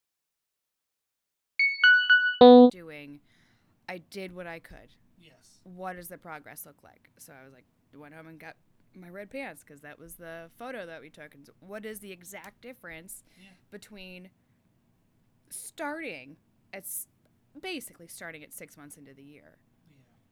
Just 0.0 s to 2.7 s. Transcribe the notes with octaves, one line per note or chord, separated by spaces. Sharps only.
C#7
F#6
F#6
B3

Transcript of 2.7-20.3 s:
doing. I did what I could. Yes. What does the progress look like? So I was like, went home and got my red pants because that was the photo that we took. And so what is the exact difference Yeah. between starting at basically starting at six months into the year Yeah.